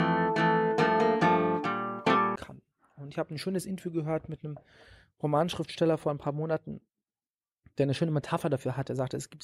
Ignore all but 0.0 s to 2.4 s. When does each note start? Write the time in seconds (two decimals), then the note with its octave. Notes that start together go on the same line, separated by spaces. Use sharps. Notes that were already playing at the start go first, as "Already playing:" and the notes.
Already playing: F2 E3 A3
0.36 F2 E3 A3
0.78 G2 F3 A3 A#3
1.00 A#3
1.21 G2 F3 A3
1.64 A#2 G3
2.06 A#2 G3 A3 C4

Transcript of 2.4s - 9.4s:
kann. Und ich habe ein schönes Interview gehört mit einem Romanschriftsteller vor ein paar Monaten, der eine schöne Metapher dafür hatte. Er sagte, es gibt